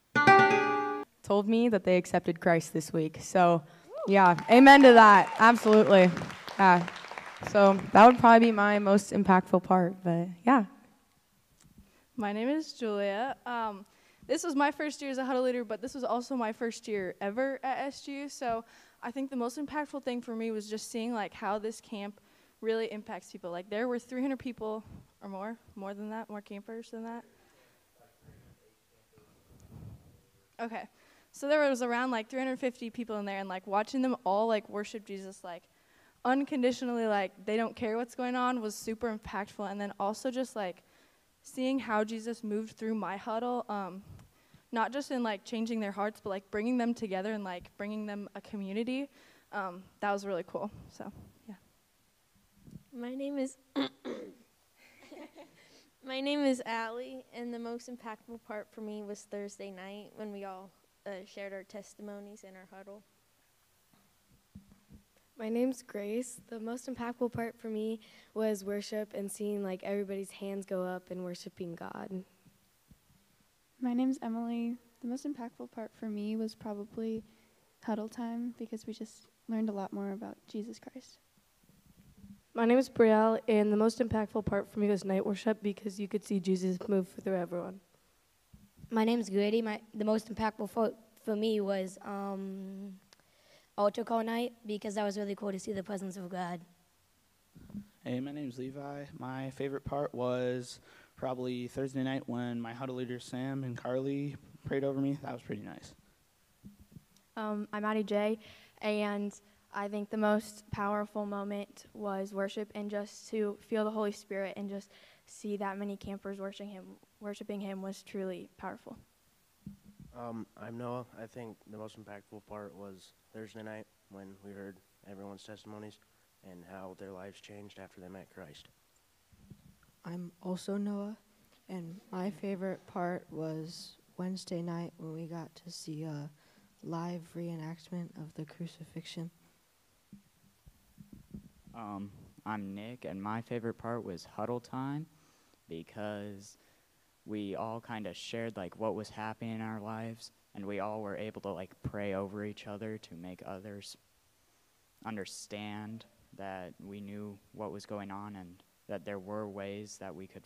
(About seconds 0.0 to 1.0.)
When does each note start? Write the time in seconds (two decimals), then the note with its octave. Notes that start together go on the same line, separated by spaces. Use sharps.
0.16 D4
0.27 G4
0.39 D4
0.50 G#4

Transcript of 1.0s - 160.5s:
told me that they accepted Christ this week. So, yeah, amen to that. Absolutely. Yeah. So that would probably be my most impactful part. But yeah. My name is Julia. Um, this was my first year as a huddle leader, but this was also my first year ever at SGU. So I think the most impactful thing for me was just seeing like how this camp really impacts people. Like there were 300 people or more, more than that, more campers than that. Okay. So there was around like 350 people in there and like watching them all like worship Jesus like unconditionally like they don't care what's going on was super impactful. And then also just like seeing how Jesus moved through my huddle, um, not just in like changing their hearts, but like bringing them together and like bringing them a community. Um, that was really cool. So, yeah. My name is My name is Allie, and the most impactful part for me was Thursday night when we all uh, shared our testimonies in our huddle. My name's Grace. The most impactful part for me was worship and seeing like everybody's hands go up and worshiping God. My name's Emily. The most impactful part for me was probably huddle time because we just learned a lot more about Jesus Christ. My name is Brielle, and the most impactful part for me was night worship because you could see Jesus move through everyone. My name is Grady. My the most impactful for, for me was um, altar call night because that was really cool to see the presence of God. Hey, my name's Levi. My favorite part was probably Thursday night when my huddle leader Sam and Carly prayed over me. That was pretty nice. Um, I'm Addie J, and I think the most powerful moment was worship and just to feel the Holy Spirit and just see that many campers worshiping Him, worshiping Him was truly powerful. Um, I'm Noah. I think the most impactful part was Thursday night when we heard everyone's testimonies and how their lives changed after they met Christ. I'm also Noah, and my favorite part was Wednesday night when we got to see a live reenactment of the crucifixion. Um, I'm Nick, and my favorite part was huddle time because we all kind of shared like what was happening in our lives, and we all were able to like pray over each other to make others understand that we knew what was going on and that there were ways that we could